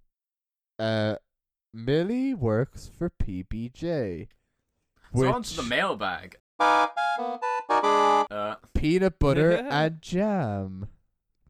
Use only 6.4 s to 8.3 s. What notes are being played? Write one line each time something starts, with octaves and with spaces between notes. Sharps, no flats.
D#4 B4 F5 G#5 D6
F5 G#5
A#3 B3
B4 A5
D#4 F#4 A#4 D5 G#5
G#3 D4 G#4 B5 D6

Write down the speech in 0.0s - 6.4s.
Uh, Millie works for PBJ. So Which on to the mailbag.